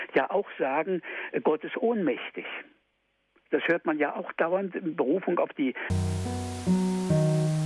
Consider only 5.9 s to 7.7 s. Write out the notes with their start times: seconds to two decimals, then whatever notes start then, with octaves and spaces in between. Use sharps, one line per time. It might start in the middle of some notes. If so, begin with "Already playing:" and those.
Already playing: F#2 D#3
6.25 B3
6.66 F#3
7.09 D#3